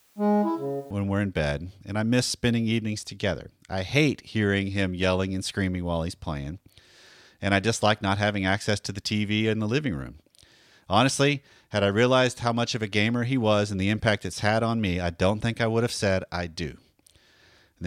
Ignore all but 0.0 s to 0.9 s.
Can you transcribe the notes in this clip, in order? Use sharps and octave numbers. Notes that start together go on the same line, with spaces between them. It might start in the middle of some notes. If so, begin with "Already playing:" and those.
G#3
E4
C#3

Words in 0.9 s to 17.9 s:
when we're in bed, and I miss spending evenings together. I hate hearing him yelling and screaming while he's playing, and I dislike not having access to the TV in the living room. Honestly, had I realized how much of a gamer he was and the impact it's had on me, I don't think I would have said I do. And